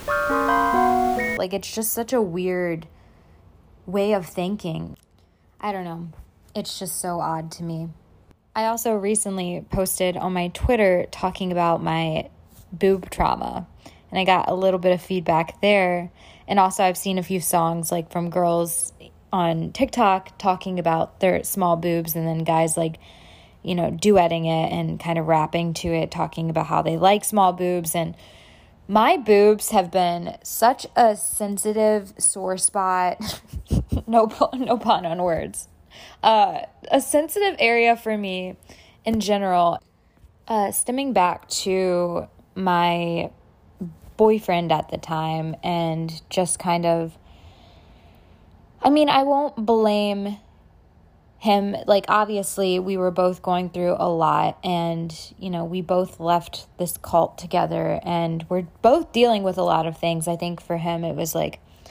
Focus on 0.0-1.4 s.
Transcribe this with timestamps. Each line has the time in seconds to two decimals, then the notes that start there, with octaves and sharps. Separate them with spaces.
0.08 D5 C#6 D#6 F6 G6
0.30 C#4 A#4 C6 C#6 D#6
0.48 F5 B5 C6 G6
0.73 B3 F#4 F5 F#5
1.16 A3 B4 A#6 C#7